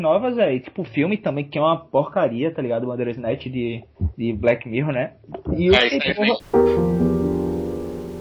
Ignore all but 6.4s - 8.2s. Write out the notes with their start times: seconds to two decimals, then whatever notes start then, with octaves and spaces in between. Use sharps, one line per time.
6.53 E2 G4 A#4
6.77 F3
6.99 E2
7.22 D3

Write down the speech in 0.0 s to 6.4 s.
novas, velho. Tipo, o filme também, que é uma porcaria, tá ligado? O Bandersnatch de, de Black Mirror, né? E eu, é, isso, aí, porra,